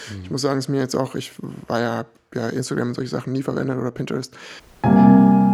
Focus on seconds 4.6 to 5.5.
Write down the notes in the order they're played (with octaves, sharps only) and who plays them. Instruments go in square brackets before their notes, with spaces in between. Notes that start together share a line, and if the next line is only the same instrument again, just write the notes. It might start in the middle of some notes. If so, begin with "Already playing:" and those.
[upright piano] C3 G3 A#3 G#5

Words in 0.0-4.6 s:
Ich muss sagen, es mir jetzt auch, ich war ja, ja Instagram und solche Sachen nie verwendet oder Pinterest.